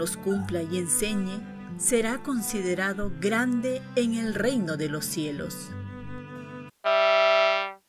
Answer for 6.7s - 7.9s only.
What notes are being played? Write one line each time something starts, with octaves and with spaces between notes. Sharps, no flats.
G3 E5